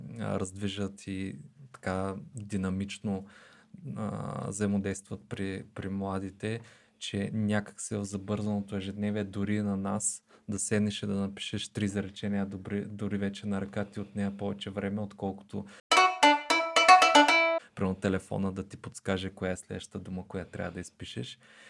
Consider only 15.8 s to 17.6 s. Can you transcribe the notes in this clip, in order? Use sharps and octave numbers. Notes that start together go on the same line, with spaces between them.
E4
F#4
D4
E4
E4
F#4
E4
D4
E4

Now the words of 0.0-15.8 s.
раздвижат и така динамично а, взаимодействат при, при младите, че някак се в забързаното ежедневие дори на нас да седнеш и да напишеш три заречения, дори, дори вече на ръка ти от нея повече време, отколкото